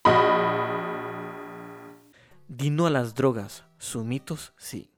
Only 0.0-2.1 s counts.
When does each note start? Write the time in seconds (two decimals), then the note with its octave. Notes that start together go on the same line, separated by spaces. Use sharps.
0.05 A#1 F#4 D#5 B5